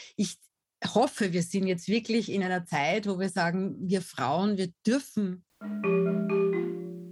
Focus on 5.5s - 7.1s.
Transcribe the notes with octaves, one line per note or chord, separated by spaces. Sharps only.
G#3 D4
F3 G4
G#3 D4
F3 G4
A#3 D4 F4
F3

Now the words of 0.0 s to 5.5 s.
ich hoffe, wir sind jetzt wirklich in einer Zeit, wo wir sagen, wir Frauen, wir dürfen